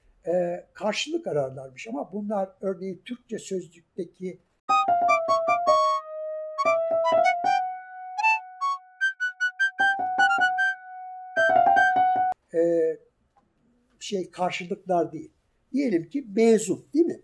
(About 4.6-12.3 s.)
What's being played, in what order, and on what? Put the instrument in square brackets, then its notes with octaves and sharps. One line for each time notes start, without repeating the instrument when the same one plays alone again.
[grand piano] G5 [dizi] D#6
[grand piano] F5
F5
[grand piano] E5 [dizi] D6
[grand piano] E5 [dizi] C#6
[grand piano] F5 [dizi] D6
[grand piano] D#5 [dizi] C#6
[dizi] C#6
[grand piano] E5 [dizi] D6
[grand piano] E5
[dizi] B5
[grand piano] E5
F5
[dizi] F#5
[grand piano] F#5 [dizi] G5
[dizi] G#5
A5
C#6
G6
F#6
F#6
G6
[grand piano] G5 [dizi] G6
[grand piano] F#5
[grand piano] G5 [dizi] F#6
[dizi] F6
[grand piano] F#5 [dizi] F#6
[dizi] G6
[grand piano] E5 [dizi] G6
[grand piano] F#5
F5
G5
[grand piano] F#5 [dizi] G6
[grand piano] F#5
F#5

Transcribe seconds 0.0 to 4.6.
e, karşılık ararlarmış ama bunlar örneğin Türkçe sözlükteki